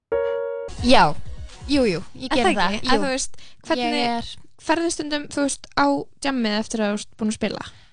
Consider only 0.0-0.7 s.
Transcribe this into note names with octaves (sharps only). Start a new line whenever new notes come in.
A#4 C#5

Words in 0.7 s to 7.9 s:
Já, jú, jú, ég Er ger það það. jú. Þú veist, hvernig Ég er, ferðu stundum, þú veist, á jammið eftir að þú ert búin að spila?